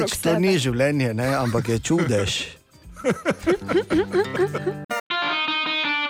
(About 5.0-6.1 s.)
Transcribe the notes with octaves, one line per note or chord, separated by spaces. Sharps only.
F4
D4
D#4
D#4
D#4
D4